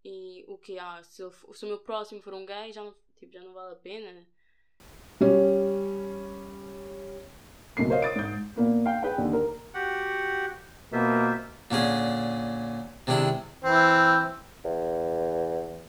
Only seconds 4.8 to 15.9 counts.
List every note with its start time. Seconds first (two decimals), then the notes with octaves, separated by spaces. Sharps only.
5.21 G3 C#4
7.77 B1 C#3 A3 A#3 C7
7.89 A#4 C5 C#5 D#5 F5
8.02 D#6 A6 D7
8.16 G#2 G6
8.56 A#2 A#3 B3
8.86 F5 G5
9.03 G#4 B4 G5
9.18 D#2 D3
9.33 A#4
9.74 F#4 G4 F#5
10.93 B2 A#3 F4 C5 E5
11.71 A#2 D3 C#4 G#4
13.07 C3 D#3 G#3 D4 E4
13.64 E3 C4
14.65 E2